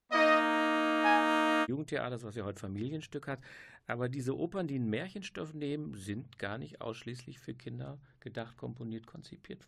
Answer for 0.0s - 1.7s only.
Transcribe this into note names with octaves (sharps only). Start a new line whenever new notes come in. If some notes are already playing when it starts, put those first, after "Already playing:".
A#3 D#4 D#5
G#5